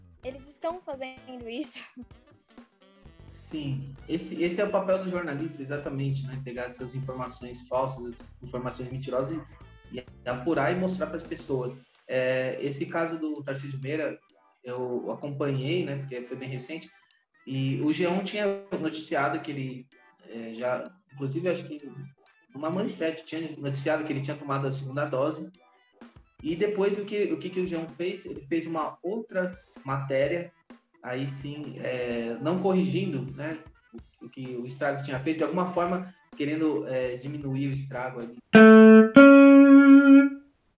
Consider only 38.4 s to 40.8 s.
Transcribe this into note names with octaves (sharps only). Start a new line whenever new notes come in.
A3
C#4